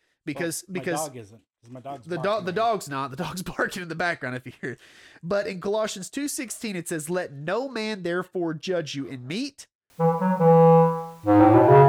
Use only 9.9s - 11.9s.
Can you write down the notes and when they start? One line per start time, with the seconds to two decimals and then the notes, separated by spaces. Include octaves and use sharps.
10.00 E3
10.21 F#3
10.40 E3
11.26 G#2
11.41 A2
11.54 B2
11.68 C#3